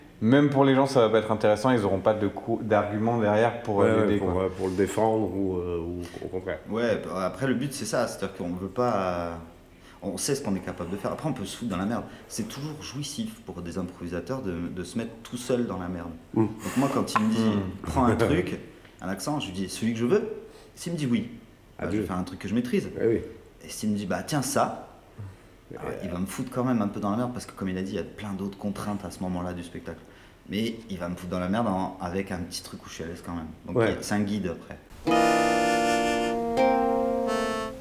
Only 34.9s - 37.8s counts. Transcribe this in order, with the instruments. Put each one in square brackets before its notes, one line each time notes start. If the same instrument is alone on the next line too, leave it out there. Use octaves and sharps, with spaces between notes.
[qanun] E3 D#5 [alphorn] A#3 [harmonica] D4 F4
[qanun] C4 A#4
[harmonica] A3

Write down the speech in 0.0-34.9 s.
même pour les gens, ça va pas être intéressant. Ils n'auront pas de d'argument derrière pour Ouais, euh, l'aider. pour, euh, pour le défendre ou, euh, ou au contraire. Ouais, bah, après le but c'est ça, c'est-à-dire qu'on veut pas. On sait ce qu'on est capable de faire. Après, on peut se foutre dans la merde. C'est toujours jouissif pour des improvisateurs de, de se mettre tout seul dans la merde. Mm. Donc, moi, quand il me dit Mm. prends un truc, un accent, je lui dis celui que je veux. S'il me dit oui, bah, je vais faire un truc que je maîtrise. Eh oui. Et s'il me dit bah tiens ça, alors, il va me foutre quand même un peu dans la merde parce que, comme il a dit, il y a plein d'autres contraintes à ce moment-là du spectacle. Mais il va me foutre dans la merde en- avec un petit truc où je suis à l'aise quand même. Donc, Ouais. c'est un guide après.